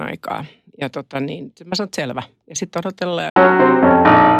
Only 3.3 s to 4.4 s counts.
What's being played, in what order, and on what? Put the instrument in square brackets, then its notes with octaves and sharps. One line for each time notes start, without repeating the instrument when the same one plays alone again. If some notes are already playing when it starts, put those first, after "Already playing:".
[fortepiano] F#3 C#4
C3 C4
F2 C#4
A#1 D#4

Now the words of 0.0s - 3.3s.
aikaa. Ja tota niin, mä sanoin, että selvä. Ja sitten odotellaan